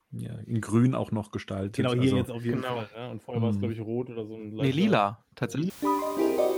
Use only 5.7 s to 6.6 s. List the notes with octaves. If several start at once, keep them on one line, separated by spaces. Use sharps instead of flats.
D4 G4 B5 D#6
D#5 C6
C4 E4 G4 G#4 A#4
F#4 C5 D5 D#5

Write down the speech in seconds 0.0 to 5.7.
Ja, in grün auch noch gestaltet. Genau, hier also, jetzt auf jeden genau. Fall. Ja? Und vorher war es, mhm. glaube ich, rot oder so ein Nee, lila. Tatsächlich.